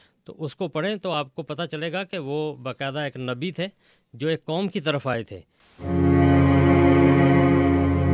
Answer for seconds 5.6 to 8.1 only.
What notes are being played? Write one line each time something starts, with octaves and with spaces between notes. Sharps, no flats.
F2 C#3 F3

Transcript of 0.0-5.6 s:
تو اس کو پڑھیں تو آپ کو پتہ چلے گا کہ وہ باقاعدہ ایک نبی تھے جو ایک قوم کی طرف آئے تھے